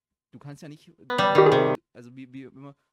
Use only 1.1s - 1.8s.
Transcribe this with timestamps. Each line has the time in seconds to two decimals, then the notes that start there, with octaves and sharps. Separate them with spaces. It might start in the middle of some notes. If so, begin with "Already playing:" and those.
Already playing: B3
1.18 G3
1.35 D#3 G4
1.46 G#4
1.52 C3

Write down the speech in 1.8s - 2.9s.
also wie, wie immer,